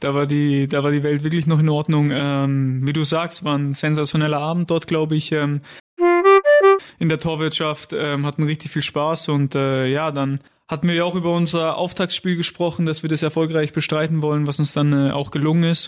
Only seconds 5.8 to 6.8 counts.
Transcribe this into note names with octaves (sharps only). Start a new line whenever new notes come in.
F4
G4
D5
G4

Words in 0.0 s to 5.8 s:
Da war die, da war die Welt wirklich noch in Ordnung. Ähm, wie du sagst, war ein sensationeller Abend dort, glaube ich, ähm,